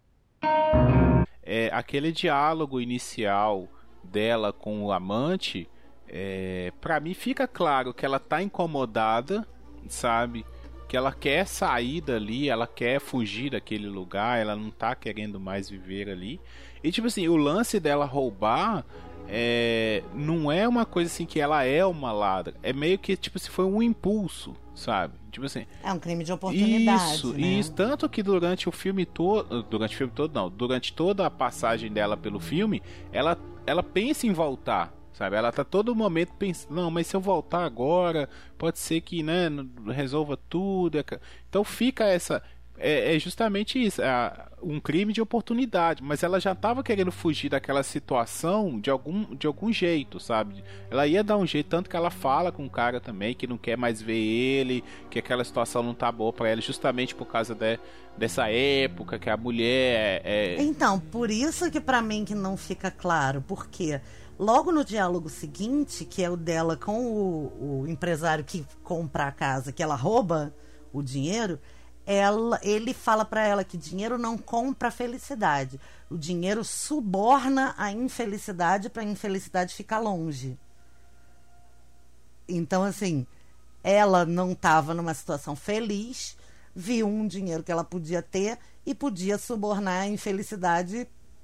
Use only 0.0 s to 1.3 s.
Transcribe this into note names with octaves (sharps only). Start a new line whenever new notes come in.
D#4
C#2 B2
C3 F3